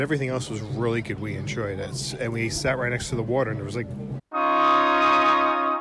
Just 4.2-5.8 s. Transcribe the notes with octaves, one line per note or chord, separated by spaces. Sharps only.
C#4 D#4 F4 C#6 D#6